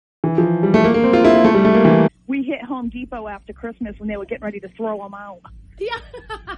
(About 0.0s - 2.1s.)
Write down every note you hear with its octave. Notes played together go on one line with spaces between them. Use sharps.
E3
F3
G3
A3
A#3
A#3
C4
F4
E4
A#3
A3
G3
A3
A#3
E3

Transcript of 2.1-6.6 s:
We hit Home Depot after Christmas when they were getting ready to throw them out. Yeah.